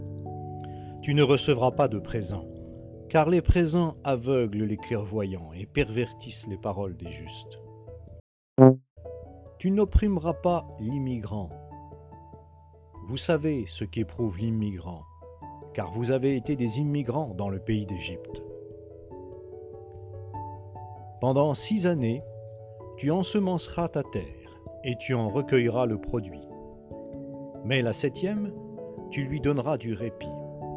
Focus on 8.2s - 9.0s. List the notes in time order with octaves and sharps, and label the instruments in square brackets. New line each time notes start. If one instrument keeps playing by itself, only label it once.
[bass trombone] C3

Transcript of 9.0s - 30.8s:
Tu n'opprimeras pas l'immigrant. Vous savez ce qu'éprouve l'immigrant, car vous avez été des immigrants dans le pays d'Égypte. Pendant six années, tu ensemenceras ta terre, et tu en recueilleras le produit. Mais la septième, tu lui donneras du répit,